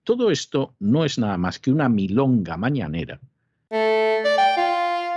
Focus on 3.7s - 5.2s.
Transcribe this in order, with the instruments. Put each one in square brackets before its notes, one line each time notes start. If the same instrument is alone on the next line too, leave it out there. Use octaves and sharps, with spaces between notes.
[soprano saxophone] A3
D5
G5
F4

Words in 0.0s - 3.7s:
Todo esto no es nada más que una milonga mañanera